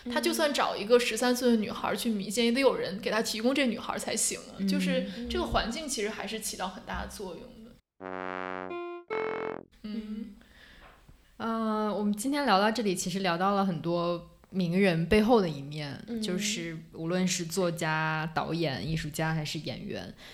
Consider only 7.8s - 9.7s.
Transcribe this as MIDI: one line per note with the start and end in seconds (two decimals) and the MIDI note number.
8.01 8.68 42
8.70 8.98 65
9.10 9.57 29
9.10 9.50 69